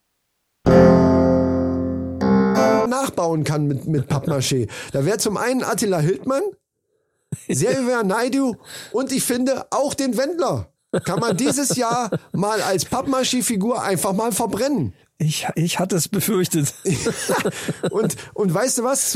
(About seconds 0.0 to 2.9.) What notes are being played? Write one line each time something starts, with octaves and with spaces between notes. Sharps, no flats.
F2 G#2 C3 F3
C2
A3 C4 D4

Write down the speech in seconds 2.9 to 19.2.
nachbauen kann mit, mit Pappmaché. Da wäre zum einen Attila Hildmann, Silvia Naidu und ich finde auch den Wendler kann man dieses Jahr mal als Pappmaché-Figur einfach mal verbrennen. Ich, ich hatte es befürchtet. und, und weißt du was?